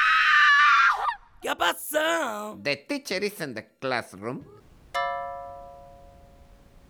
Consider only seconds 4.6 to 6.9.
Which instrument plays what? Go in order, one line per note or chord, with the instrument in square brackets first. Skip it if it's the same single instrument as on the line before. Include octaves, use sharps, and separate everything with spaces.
[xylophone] C#5 F5 B5 D6 E6 A6